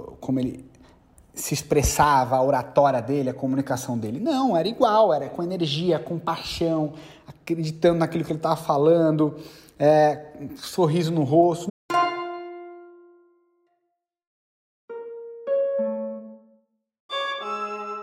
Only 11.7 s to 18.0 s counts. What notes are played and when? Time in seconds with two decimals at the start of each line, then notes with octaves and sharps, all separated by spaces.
11.90 F4 F5
14.89 A#4
15.47 C#5
15.78 A3
17.10 C#5 D6
17.41 G#3 E6